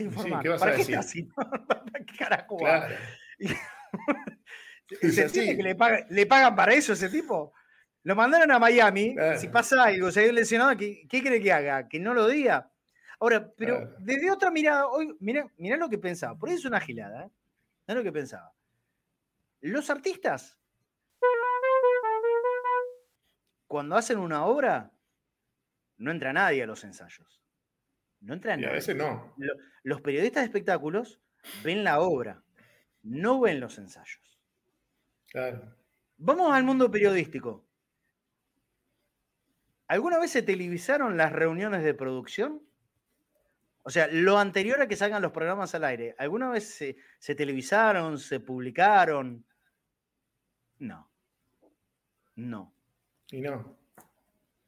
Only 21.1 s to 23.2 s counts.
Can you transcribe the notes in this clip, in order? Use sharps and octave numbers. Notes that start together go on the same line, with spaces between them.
B4
A#4
B4
C5
B4
A4
A#4
B4
B4